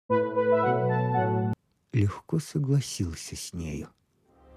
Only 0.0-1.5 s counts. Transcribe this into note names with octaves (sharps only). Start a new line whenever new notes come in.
A2 A3 B4
B4
E5
B2 F#3 A3 F#5
A5
A2 F#3 A3 F#5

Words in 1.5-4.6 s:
легко согласился с нею.